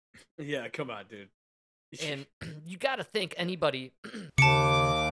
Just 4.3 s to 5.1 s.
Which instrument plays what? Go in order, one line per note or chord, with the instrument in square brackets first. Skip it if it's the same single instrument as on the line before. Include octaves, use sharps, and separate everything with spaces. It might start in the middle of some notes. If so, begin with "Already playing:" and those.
[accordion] D#2 D6 [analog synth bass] C#3 [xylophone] A5 C#7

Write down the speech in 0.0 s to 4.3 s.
Yeah, come on, dude. And you got to think anybody